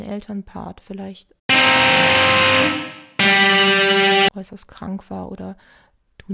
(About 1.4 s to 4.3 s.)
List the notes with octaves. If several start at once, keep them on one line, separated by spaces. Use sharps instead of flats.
C4 D#4
G3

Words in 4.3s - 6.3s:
äußerst krank war oder du